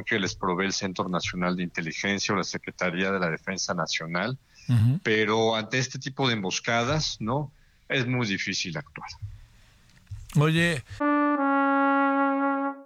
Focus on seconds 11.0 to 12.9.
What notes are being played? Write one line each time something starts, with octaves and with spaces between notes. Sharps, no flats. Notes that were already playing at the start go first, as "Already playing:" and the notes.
Already playing: D4
C#4